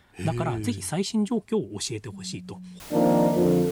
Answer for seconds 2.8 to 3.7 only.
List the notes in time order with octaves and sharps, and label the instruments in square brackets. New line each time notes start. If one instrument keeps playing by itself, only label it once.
[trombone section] D#3 F3 A#3 C4 D4
F2 D3 F3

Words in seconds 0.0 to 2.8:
だからぜひ最新状況を教えてほしいと。